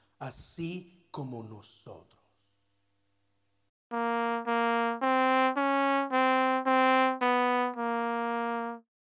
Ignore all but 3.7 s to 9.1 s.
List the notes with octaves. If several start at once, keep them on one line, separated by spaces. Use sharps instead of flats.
A#3
A#3
C4
C#4
C4
C4
B3
A#3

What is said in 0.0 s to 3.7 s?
así como nosotros.